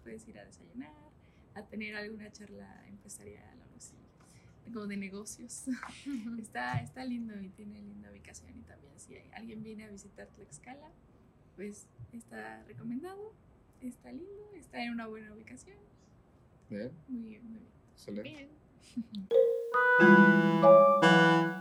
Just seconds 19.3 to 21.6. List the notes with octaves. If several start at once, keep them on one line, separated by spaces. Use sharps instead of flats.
A#4 C5
B4 D#6
E3 G3 G#3 F4
C#5 E5 G#5 D6
E3 F#3 F#5